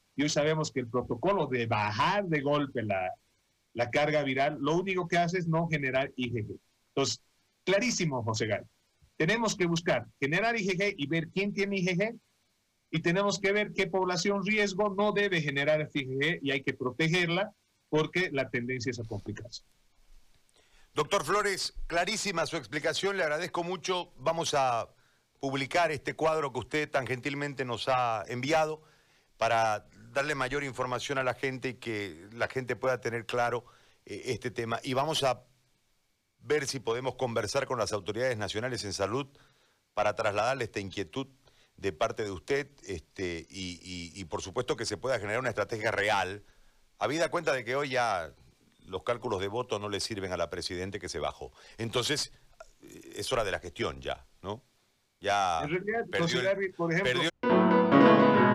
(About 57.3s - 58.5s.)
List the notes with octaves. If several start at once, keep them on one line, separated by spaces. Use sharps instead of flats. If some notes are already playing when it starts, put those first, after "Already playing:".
B3
A2 F#3 A3
B3
C#3 E3 G#3 C#4
B3
A3
B3
B2 G#3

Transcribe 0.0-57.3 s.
Y hoy sabemos que el protocolo de bajar de golpe la, la carga viral, lo único que hace es no generar IgG. Entonces, clarísimo, José Gal. Tenemos que buscar generar IgG y ver quién tiene IgG y tenemos que ver qué población riesgo no debe generar IgG y hay que protegerla porque la tendencia es a complicarse. Doctor Flores, clarísima su explicación, le agradezco mucho. Vamos a publicar este cuadro que usted tan gentilmente nos ha enviado para darle mayor información a la gente y que la gente pueda tener claro eh, este tema. Y vamos a ver si podemos conversar con las autoridades nacionales en salud para trasladarle esta inquietud de parte de usted este, y, por supuesto que se pueda generar una estrategia real, habida cuenta de que hoy ya los cálculos de voto no le sirven a la Presidente que se bajó. Entonces, eh, es hora de la gestión ya, ¿no? Ya perdió,